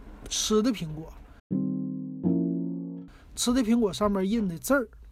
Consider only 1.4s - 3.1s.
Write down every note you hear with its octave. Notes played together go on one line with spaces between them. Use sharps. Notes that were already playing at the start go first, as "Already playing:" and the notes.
D#3 G3 C4
F3 A#3 C#4 E4